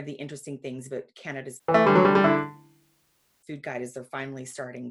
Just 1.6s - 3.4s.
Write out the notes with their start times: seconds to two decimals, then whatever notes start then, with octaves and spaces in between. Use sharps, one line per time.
1.68 E3
1.74 A3
1.86 D3 G3
1.95 F#3
2.05 D3 G3
2.15 G3
2.24 D3 E4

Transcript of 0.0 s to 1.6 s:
the interesting things about canada's